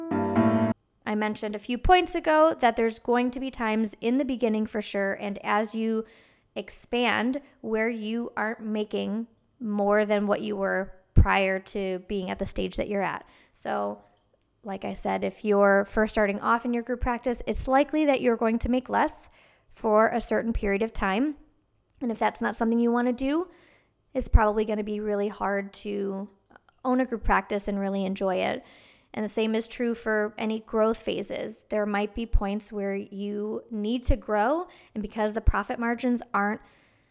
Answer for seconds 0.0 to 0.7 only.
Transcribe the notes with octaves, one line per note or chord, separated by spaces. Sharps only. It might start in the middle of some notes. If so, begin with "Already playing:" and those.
Already playing: E4
G2 G3 A#3
A2 A3 A#3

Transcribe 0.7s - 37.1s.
I mentioned a few points ago that there's going to be times in the beginning for sure, and as you expand where you aren't making more than what you were prior to being at the stage that you're at. So, like I said, if you're first starting off in your group practice, it's likely that you're going to make less for a certain period of time. And if that's not something you want to do, it's probably going to be really hard to own a group practice and really enjoy it. And the same is true for any growth phases. There might be points where you need to grow, and because the profit margins aren't